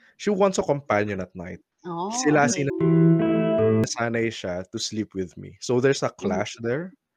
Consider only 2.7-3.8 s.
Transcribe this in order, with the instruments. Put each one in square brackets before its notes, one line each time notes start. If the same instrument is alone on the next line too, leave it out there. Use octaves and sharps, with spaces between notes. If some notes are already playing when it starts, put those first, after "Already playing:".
Already playing: [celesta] E4 F#4
[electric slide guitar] E3 [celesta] G4
[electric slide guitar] A3 E4
[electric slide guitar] A2 [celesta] A4